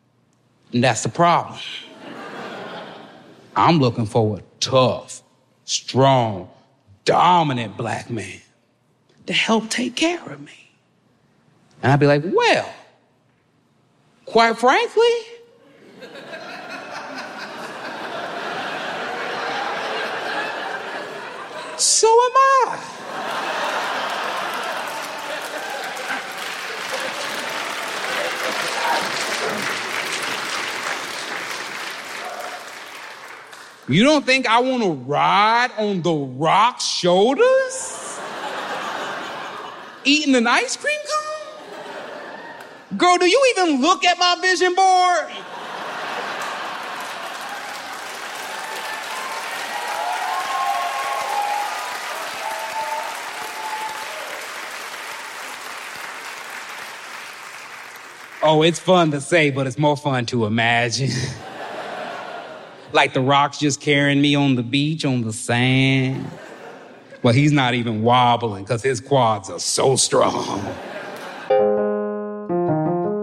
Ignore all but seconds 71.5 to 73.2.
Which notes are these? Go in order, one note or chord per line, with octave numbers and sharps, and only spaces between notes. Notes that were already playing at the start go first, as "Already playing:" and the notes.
Already playing: G#4 C5 G5
G#3
G#3
F3
D#3
F3
G#3